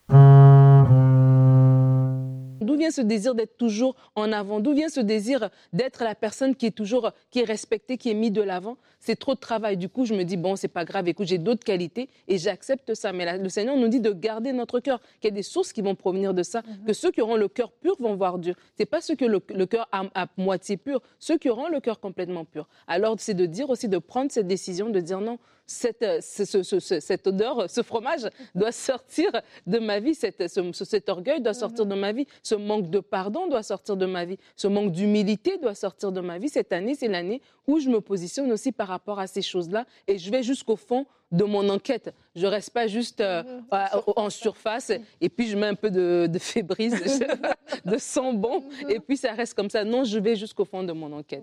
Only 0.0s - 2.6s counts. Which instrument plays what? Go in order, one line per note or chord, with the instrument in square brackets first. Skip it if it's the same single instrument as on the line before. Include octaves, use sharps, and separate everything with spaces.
[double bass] C#3
C3